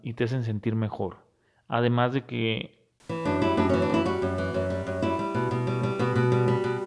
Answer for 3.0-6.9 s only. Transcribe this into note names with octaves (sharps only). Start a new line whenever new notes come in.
E3
F#2 D4
G3 E4
F#2 D4
E3 C#4
D4
F#2 E4
G3 F#4
F#2
E3
F#2
G3
F#2
G3 E4
G3
B2
B2
G3
G3
B2 F#4
B2
G3
G3
B2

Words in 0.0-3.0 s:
y te hacen sentir mejor. Además de que